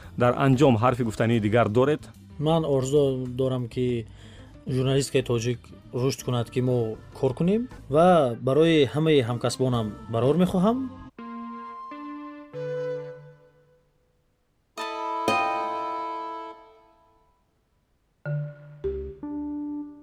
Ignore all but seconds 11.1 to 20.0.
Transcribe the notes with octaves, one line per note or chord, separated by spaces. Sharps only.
A#3 C6
D4
D3 B4
E4 A4 D#5 A5 B5
F4 D#5 G5
D3
C#2 G4
D4